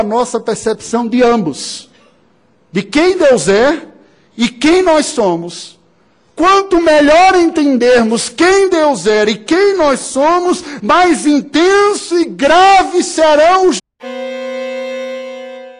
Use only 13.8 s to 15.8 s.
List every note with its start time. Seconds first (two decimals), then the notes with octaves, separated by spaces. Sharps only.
14.02 B3 C5